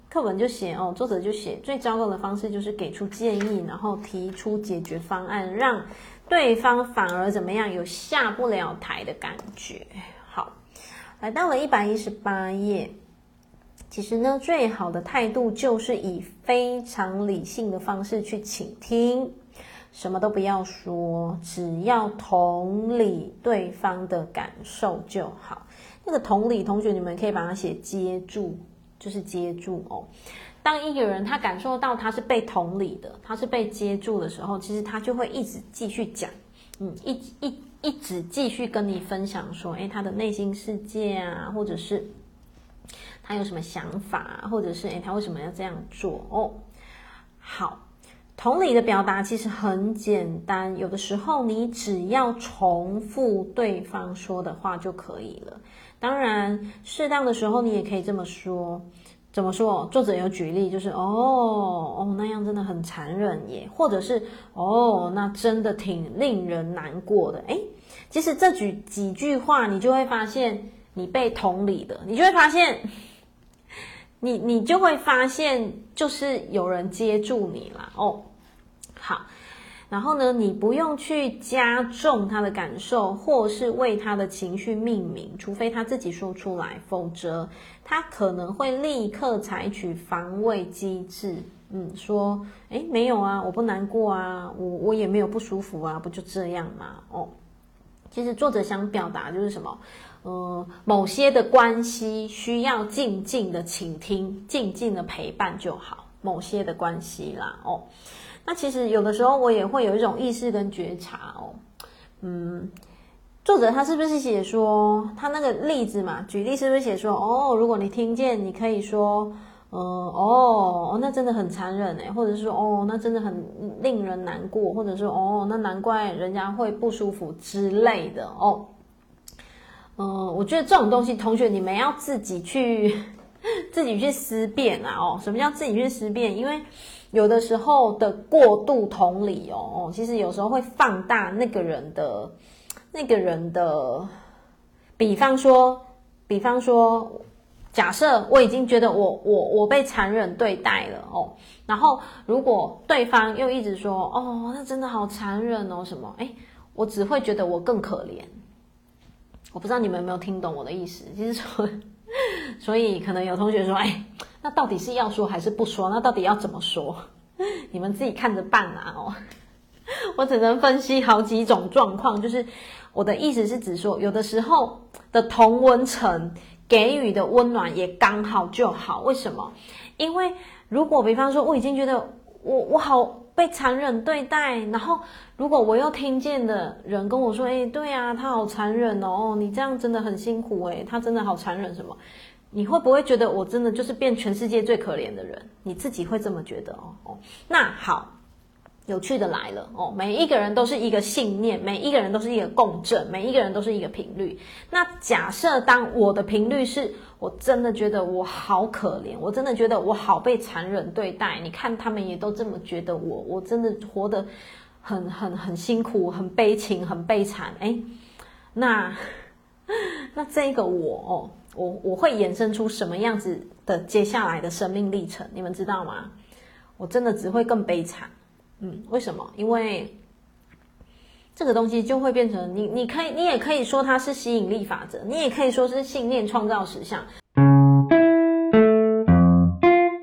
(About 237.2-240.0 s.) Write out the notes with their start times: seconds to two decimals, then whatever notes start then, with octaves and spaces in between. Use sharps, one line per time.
237.37 C#3
237.91 E4
238.53 A3
239.08 F2
239.63 F4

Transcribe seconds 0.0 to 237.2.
课文就写哦，作者就写最糟糕的方式就是给出建议，然后提出解决方案，让对方反而怎么样，有下不了台的感觉。好，来到了一百一十八页。其实呢，最好的态度就是以非常理性的方式去倾听，什么都不要说，只要同理对方的感受就好。那个同理，同学你们可以把它写接住，就是接住哦。当一个人他感受到他是被同理的，他是被接住的时候，其实他就会一直继续讲，嗯，一一一直继续跟你分享说，诶，他的内心世界啊，或者是。他有什么想法，或者是诶，他为什么要这样做？哦，好，同理的表达其实很简单，有的时候你只要重复对方说的话就可以了。当然，适当的时候你也可以这么说。怎么说？作者有举例，就是哦哦，那样真的很残忍耶，或者是哦，那真的挺令人难过的。诶，其实这句几句话，你就会发现你被同理的，你就会发现。你你就会发现，就是有人接住你了哦。好，然后呢，你不用去加重他的感受，或是为他的情绪命名，除非他自己说出来，否则他可能会立刻采取防卫机制。嗯，说，诶，没有啊，我不难过啊，我我也没有不舒服啊，不就这样吗？哦，其实作者想表达就是什么？呃，某些的关系需要静静的倾听，静静的陪伴就好。某些的关系啦，哦，那其实有的时候我也会有一种意识跟觉察哦。嗯，作者他是不是写说他那个例子嘛？举例是不是写说哦，如果你听见，你可以说，呃，哦，那真的很残忍诶，或者是哦，那真的很令人难过，或者是哦，那难怪人家会不舒服之类的哦。嗯、我觉得这种东西，同学你们要自己去自己去思辨啊！哦，什么叫自己去思辨？因为有的时候的过度同理哦，哦，其实有时候会放大那个人的那个人的。比方说，比方说，假设我已经觉得我我我被残忍对待了哦，然后如果对方又一直说哦，那真的好残忍哦，什么？诶，我只会觉得我更可怜。我不知道你们有没有听懂我的意思，其实说，所以可能有同学说，哎，那到底是要说还是不说？那到底要怎么说？你们自己看着办啊！哦，我只能分析好几种状况，就是我的意思是指说，有的时候的同温层给予的温暖也刚好就好。为什么？因为如果比方说我已经觉得我我好。被残忍对待，然后如果我又听见的人跟我说：“诶，对啊，他好残忍哦，你这样真的很辛苦诶，他真的好残忍什么？”你会不会觉得我真的就是变全世界最可怜的人？你自己会这么觉得哦？哦，那好。有趣的来了哦！每一个人都是一个信念，每一个人都是一个共振，每一个人都是一个频率。那假设当我的频率是，我真的觉得我好可怜，我真的觉得我好被残忍对待。你看他们也都这么觉得我，我真的活得很很很辛苦，很悲情，很悲惨。诶，那那这个我哦，我我会衍生出什么样子的接下来的生命历程？你们知道吗？我真的只会更悲惨。嗯，为什么？因为这个东西就会变成你，你可以，你也可以说它是吸引力法则，你也可以说是信念创造实相。